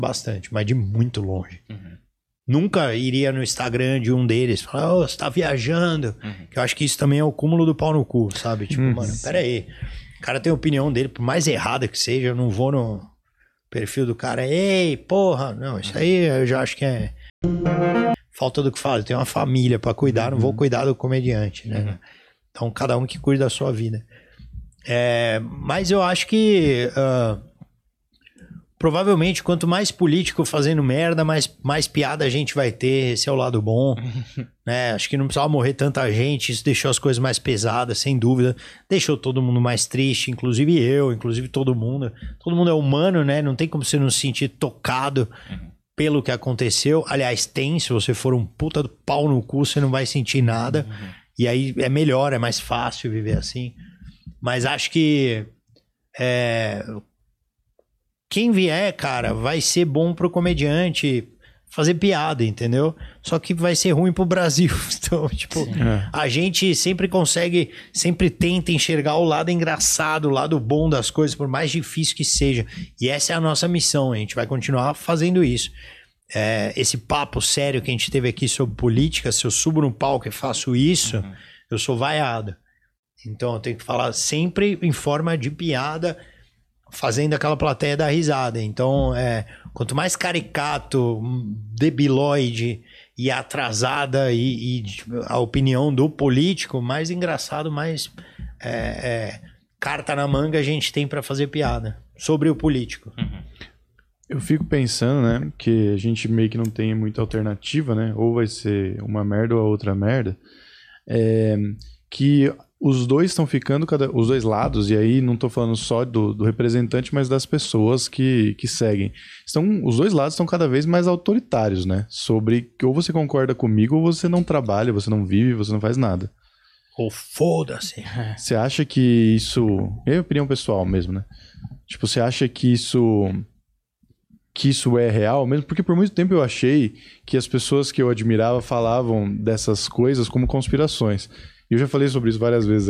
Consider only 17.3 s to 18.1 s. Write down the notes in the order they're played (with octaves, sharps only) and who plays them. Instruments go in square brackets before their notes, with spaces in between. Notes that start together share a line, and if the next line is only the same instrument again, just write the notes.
[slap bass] F3
[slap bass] D#3 [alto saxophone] F3
[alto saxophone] F3
A#3